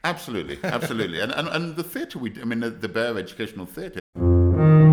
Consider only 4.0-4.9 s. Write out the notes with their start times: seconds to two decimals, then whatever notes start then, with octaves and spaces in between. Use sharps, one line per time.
4.17 F2
4.55 D#3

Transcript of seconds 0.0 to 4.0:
Absolutely, absolutely, and, and and the theatre we, I mean, the, the Bear Educational Theatre,